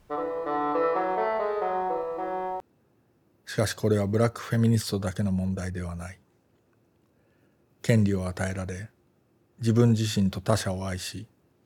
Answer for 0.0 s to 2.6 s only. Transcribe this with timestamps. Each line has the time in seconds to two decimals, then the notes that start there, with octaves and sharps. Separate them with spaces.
0.10 D3
0.18 E3
0.46 D3
0.75 E3
0.96 F#3
1.17 A3
1.40 G#3
1.61 F#3
1.90 E3
2.18 F#3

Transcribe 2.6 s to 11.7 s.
しかしこれはブラックフェミニストだけの問題ではない。権利を与えられ、自分自身と他者を愛し、